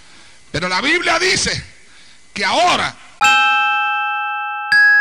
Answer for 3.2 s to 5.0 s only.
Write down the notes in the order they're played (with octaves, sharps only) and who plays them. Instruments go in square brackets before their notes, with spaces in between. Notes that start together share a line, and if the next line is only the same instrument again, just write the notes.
[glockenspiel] G#5 E6 G6 E7 G7
G#6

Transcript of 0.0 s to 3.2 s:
Pero la Biblia dice que ahora